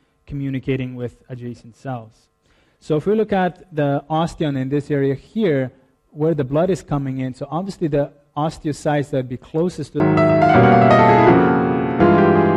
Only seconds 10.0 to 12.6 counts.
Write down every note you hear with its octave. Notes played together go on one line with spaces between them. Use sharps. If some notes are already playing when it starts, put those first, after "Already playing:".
Already playing: G#2 D#3 F#3 E5
E5
E5
F5
F#5
B2 G3 A#3 C#4 F5
F#5
F5
E5
D#5
A4
G#4
E4
F2 C#3 F3 A#3 F#4
G2 E3 G#3 F4
G4
G#4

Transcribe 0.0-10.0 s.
communicating with adjacent cells. So if we look at the osteon in this area here, where the blood is coming in, so obviously the osteocytes that would be closest to